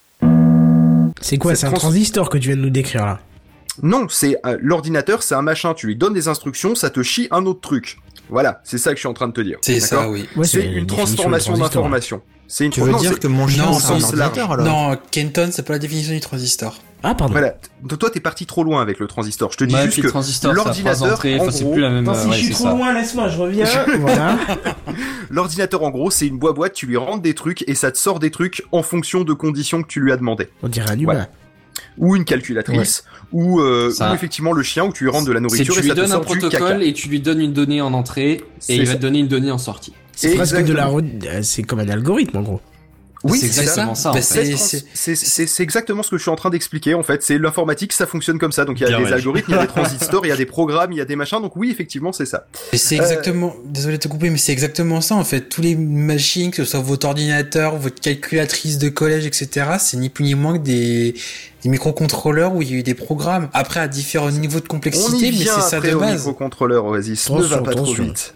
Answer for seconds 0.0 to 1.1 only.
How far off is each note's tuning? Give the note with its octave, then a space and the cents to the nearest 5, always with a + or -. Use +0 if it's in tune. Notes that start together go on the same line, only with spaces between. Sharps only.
E3 +0 B3 -45